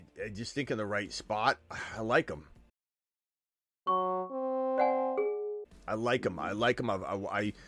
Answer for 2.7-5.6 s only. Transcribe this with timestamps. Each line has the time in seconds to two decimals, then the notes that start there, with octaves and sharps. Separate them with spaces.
3.87 F#3 C#6
4.31 C4
4.78 D5 F#5 G#5
5.17 G#4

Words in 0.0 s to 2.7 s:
I just think in the right spot. I like him.